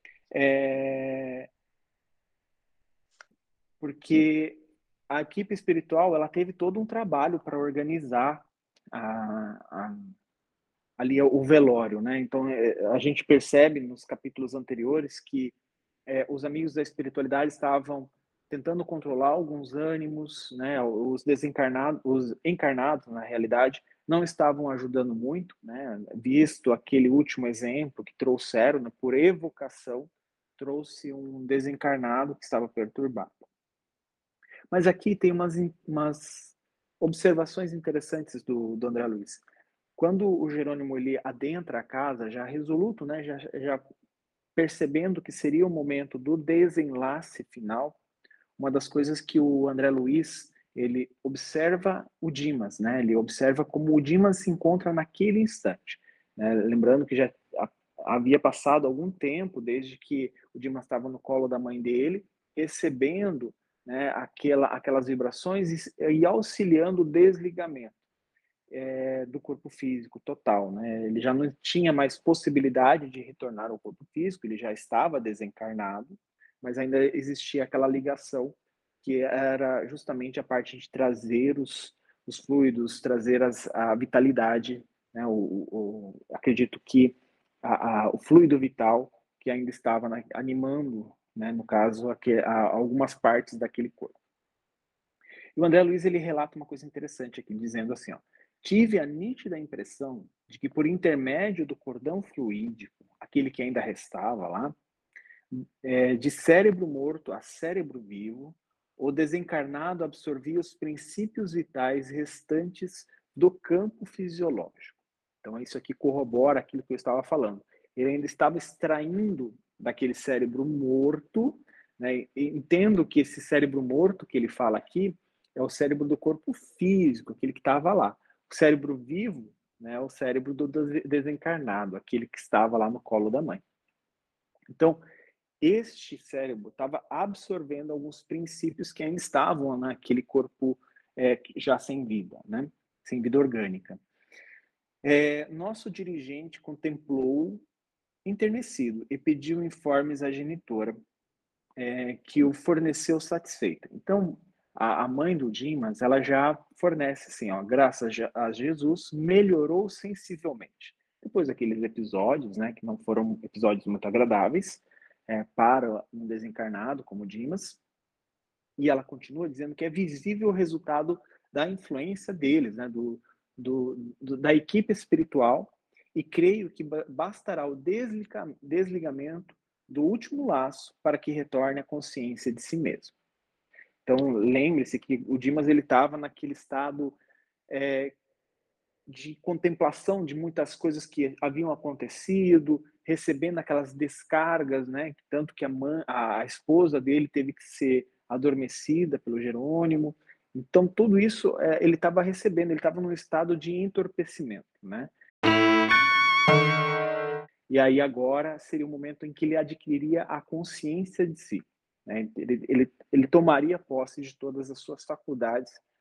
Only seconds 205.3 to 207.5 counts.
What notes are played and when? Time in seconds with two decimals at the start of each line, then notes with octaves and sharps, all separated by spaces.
205.43 A2 E4 F7
205.91 C#6 F#6 A6 D7
206.48 D3 D#3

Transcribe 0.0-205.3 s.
é... porque a equipe espiritual ela teve todo um trabalho para organizar a, a, ali o velório, né? Então é, a gente percebe nos capítulos anteriores que é, os amigos da espiritualidade estavam tentando controlar alguns ânimos, né? Os desencarnados, os encarnados, na realidade, não estavam ajudando muito, né? Visto aquele último exemplo que trouxeram, né? por evocação, trouxe um desencarnado que estava perturbado. Mas aqui tem umas, umas observações interessantes do, do André Luiz. Quando o Jerônimo ele adentra a casa, já resoluto, né? Já, já percebendo que seria o momento do desenlace final, uma das coisas que o André Luiz ele observa o Dimas, né? Ele observa como o Dimas se encontra naquele instante. Né? Lembrando que já havia passado algum tempo desde que o Dimas estava no colo da mãe dele, recebendo né, aquela, aquelas vibrações e, e auxiliando o desligamento é, do corpo físico total. Né? Ele já não tinha mais possibilidade de retornar ao corpo físico, ele já estava desencarnado, mas ainda existia aquela ligação que era justamente a parte de trazer os, os fluidos, trazer as, a vitalidade, né? o, o, acredito que a, a, o fluido vital que ainda estava na, animando, né? no caso, a, algumas partes daquele corpo. E o André Luiz ele relata uma coisa interessante aqui, dizendo assim, ó, tive a nítida impressão de que por intermédio do cordão fluídico, aquele que ainda restava lá, é, de cérebro morto a cérebro vivo, o desencarnado absorvia os princípios vitais restantes do campo fisiológico. Então, isso aqui corrobora aquilo que eu estava falando. Ele ainda estava extraindo daquele cérebro morto, né? entendo que esse cérebro morto que ele fala aqui é o cérebro do corpo físico, aquele que estava lá. Cérebro vivo né, é o cérebro do desencarnado, aquele que estava lá no colo da mãe. Então, este cérebro estava absorvendo alguns princípios que ainda estavam naquele corpo é, já sem vida, né? sem vida orgânica. É, nosso dirigente contemplou enternecido e pediu informes à genitora, é, que o forneceu satisfeita. Então, a, a, mãe do Dimas, ela já fornece assim, ó, graças a Jesus, melhorou sensivelmente. Depois daqueles episódios, né, que não foram episódios muito agradáveis, é, para um desencarnado como Dimas, e ela continua dizendo que é visível o resultado da influência deles, né, do, do, do, da equipe espiritual, e creio que bastará o desliga, desligamento do último laço para que retorne a consciência de si mesmo. Então, lembre-se que o Dimas ele estava naquele estado é, de contemplação de muitas coisas que haviam acontecido, recebendo aquelas descargas, né? Tanto que a, mãe, a esposa dele teve que ser adormecida pelo Jerônimo. Então, tudo isso é, ele estava recebendo, ele estava num estado de entorpecimento, né?